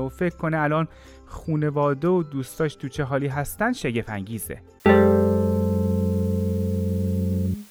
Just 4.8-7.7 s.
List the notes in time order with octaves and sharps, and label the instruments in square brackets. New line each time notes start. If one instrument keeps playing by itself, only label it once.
[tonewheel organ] F#2 [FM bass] G#3 [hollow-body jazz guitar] G4 D5 [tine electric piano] A4 C5